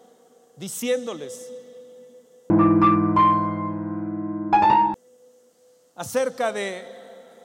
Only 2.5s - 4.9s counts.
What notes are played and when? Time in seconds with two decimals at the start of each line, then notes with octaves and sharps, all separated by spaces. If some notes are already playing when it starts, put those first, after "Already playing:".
Already playing: G#2 E3
2.59 D6
2.82 D6
3.16 C6
4.53 G#5
4.62 A5
4.70 A#5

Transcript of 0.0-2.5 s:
diciéndoles